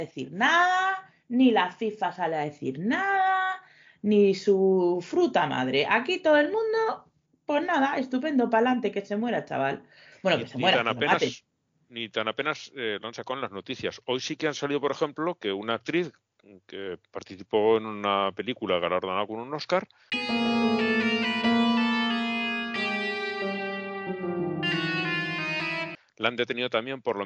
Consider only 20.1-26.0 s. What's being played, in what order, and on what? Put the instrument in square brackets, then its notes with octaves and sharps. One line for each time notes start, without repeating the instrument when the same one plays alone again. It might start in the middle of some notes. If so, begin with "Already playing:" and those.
[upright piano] B3 [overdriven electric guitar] G#4
[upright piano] A#3
A#3
A3
[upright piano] A3 [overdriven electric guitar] A4
[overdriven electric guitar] A#4
B4
[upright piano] A#3 [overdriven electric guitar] B4
[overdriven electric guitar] A4
G#4
[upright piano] G#3 [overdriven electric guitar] G4
[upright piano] G3
F#3
F3
D#3
F3
[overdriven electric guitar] F4
[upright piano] E3 [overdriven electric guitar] F#4
[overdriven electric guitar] F4
D#4
E4